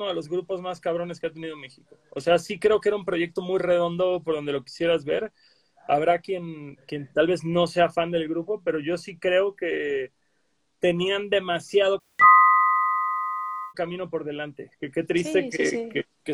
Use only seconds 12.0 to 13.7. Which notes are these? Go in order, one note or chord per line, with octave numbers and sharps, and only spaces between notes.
C6 D#6 B6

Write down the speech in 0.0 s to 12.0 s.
uno de los grupos más cabrones que ha tenido México. O sea, sí creo que era un proyecto muy redondo por donde lo quisieras ver. Habrá quien, quien tal vez no sea fan del grupo, pero yo sí creo que tenían demasiado